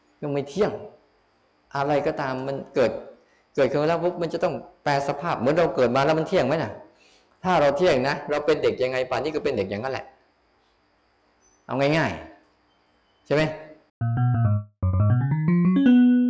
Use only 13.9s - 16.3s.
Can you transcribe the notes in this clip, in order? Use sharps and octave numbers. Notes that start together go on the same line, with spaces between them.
A#2
B2
A#2
G#2
F#2
F#2
G#2
B2
C#3
D#3
F3
F#3
C#4
B3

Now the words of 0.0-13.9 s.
ยังไม่เที่ยงอะไรก็ตามมันเกิดเกิดขึ้นแล้วปุ๊บมันจะต้องแปลสภาพเหมือนเราเกิดมาแล้วมันเที่ยงไหมนะถ้าเราเที่ยงนะ เราเป็นเด็กยังไงป่านนี้ก็เป็นเด็กอย่างนั้นแหละเอาง่ายๆ ใช่ไหม